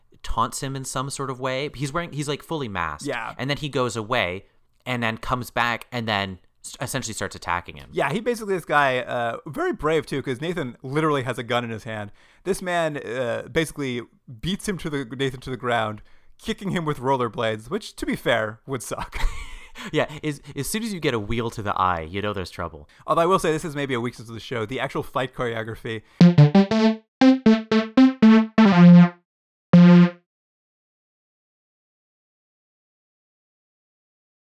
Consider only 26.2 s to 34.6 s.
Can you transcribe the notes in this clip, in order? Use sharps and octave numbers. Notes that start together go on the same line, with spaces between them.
F3
D3
G3
A3
C4
A3
A3
C4
A3
A3
G3
F3
F3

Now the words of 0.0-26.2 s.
taunts him in some sort of way. He's wearing he's like fully masked. Yeah. And then he goes away and then comes back and then essentially starts attacking him. Yeah, he basically this guy, uh, very brave too, because Nathan literally has a gun in his hand. This man uh, basically beats him to the Nathan to the ground, kicking him with rollerblades, which, to be fair, would suck. Yeah, as, as soon as you get a wheel to the eye, you know there's trouble. Although I will say this is maybe a weakness of the show. The actual fight choreography,